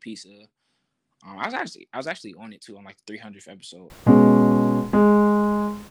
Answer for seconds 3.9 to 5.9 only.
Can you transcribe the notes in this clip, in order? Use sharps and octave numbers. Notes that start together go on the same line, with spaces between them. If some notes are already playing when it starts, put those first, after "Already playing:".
B2 G#3 C#4
G#3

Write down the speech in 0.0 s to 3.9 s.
Pizza. Um, I was actually I was actually on it too on like the 300th episode